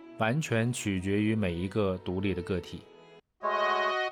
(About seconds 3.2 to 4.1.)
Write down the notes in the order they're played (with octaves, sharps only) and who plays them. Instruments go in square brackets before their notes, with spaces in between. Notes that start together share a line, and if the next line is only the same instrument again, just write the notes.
[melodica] G#3 A3 C#5 [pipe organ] F#4 D#5